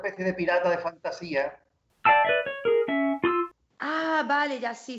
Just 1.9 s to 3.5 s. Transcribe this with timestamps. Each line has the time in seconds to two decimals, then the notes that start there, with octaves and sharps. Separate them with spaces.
2.05 D5 F5 G5 A5 E6
2.25 B4 D5 E5
2.46 C#5
2.65 G#4 A#4
2.88 C#4 E5
3.24 F4 C6 D#6 E6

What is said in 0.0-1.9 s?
especie de pirata de fantasía.